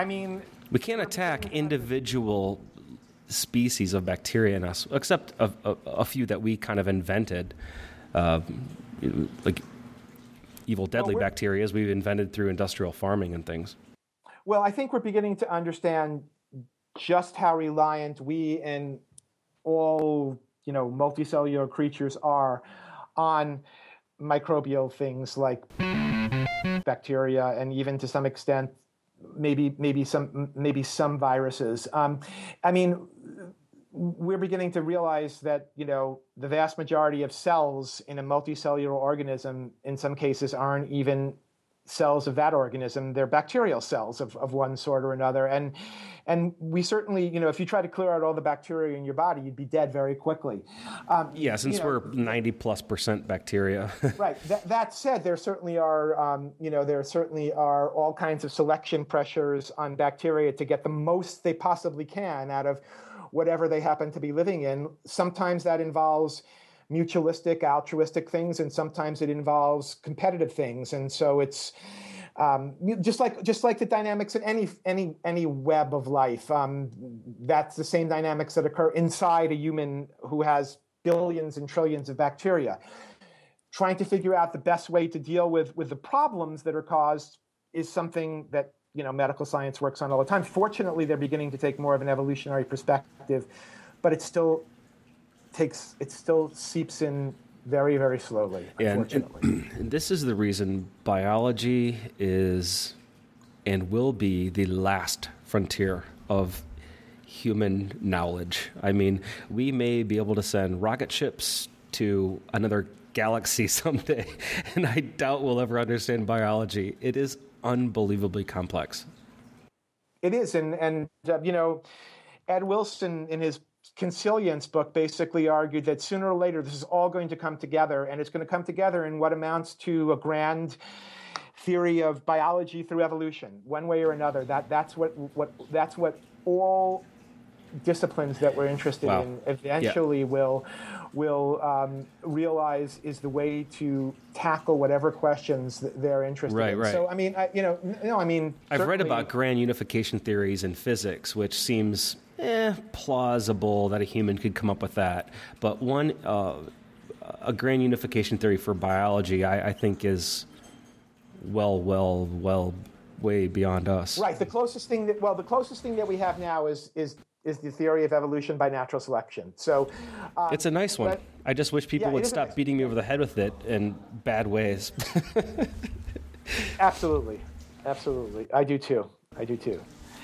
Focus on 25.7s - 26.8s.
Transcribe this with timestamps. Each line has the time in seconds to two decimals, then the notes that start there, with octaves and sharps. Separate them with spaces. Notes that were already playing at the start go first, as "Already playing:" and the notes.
25.80 F#3 F#4
25.94 D2 A3
26.12 A2
26.32 C3
26.46 F5
26.64 F#3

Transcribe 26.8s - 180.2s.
bacteria and even to some extent maybe maybe some maybe some viruses. Um, I mean, we're beginning to realize that you know the vast majority of cells in a multicellular organism in some cases aren't even cells of that organism they're bacterial cells of, of one sort or another and and we certainly you know if you try to clear out all the bacteria in your body you'd be dead very quickly um, yeah since you know, we're 90 plus percent bacteria right that, that said there certainly are um, you know there certainly are all kinds of selection pressures on bacteria to get the most they possibly can out of whatever they happen to be living in. Sometimes that involves mutualistic, altruistic things, and sometimes it involves competitive things. And so it's um, just like just like the dynamics in any any any web of life. Um, that's the same dynamics that occur inside a human who has billions and trillions of bacteria. Trying to figure out the best way to deal with with the problems that are caused is something that you know medical science works on all the time. Fortunately, they're beginning to take more of an evolutionary perspective, but it still takes it still seeps in very, very slowly, unfortunately. And, and this is the reason biology is and will be the last frontier of human knowledge. I mean, we may be able to send rocket ships to another galaxy someday, and I doubt we'll ever understand biology. It is unbelievably complex. It is, and and uh, you know, Ed Wilson in his Consilience book basically argued that sooner or later this is all going to come together, and it's going to come together in what amounts to a grand theory of biology through evolution, one way or another. That that's what what that's what all disciplines that we're interested wow. in eventually yeah. will will um, realize is the way to tackle whatever questions they're interested right, in. Right, So I mean, I, you know, no, I mean, I've read about grand unification theories in physics, which seems eh, plausible that a human could come up with that. But one, uh, a grand unification theory for biology, I, I think is well, well, well way beyond us. Right. The closest thing that well, the closest thing that we have now is is is the theory of evolution by natural selection. So um, it's a nice one. But, I just wish people yeah, would stop nice beating me over the head with it in bad ways. absolutely, absolutely. I do too. I do too.